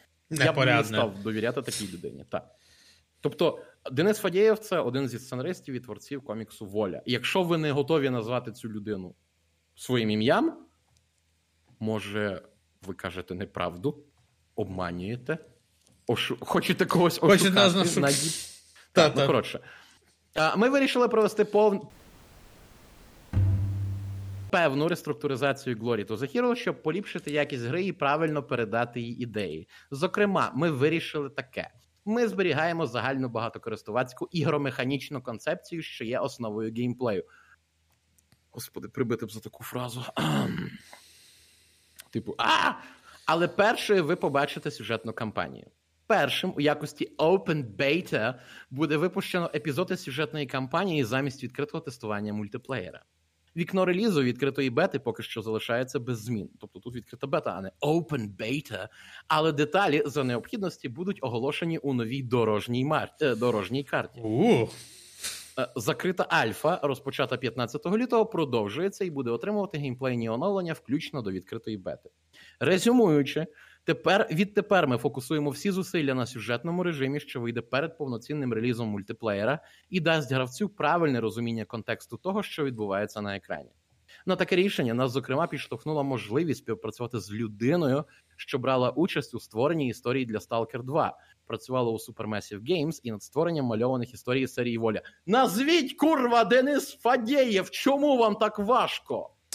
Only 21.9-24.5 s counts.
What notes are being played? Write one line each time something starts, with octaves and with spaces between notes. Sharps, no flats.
G2 E4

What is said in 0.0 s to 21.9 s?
не я б не став довіряти такій людині. Так. Тобто, Денис Фадєєв це один зі сценаристів і творців коміксу Воля. І якщо ви не готові назвати цю людину своїм ім'ям, може, ви кажете неправду, обманюєте. Ошу... Хочете когось ошукати? На... Так, ну, коротше. Ми вирішили провести пов...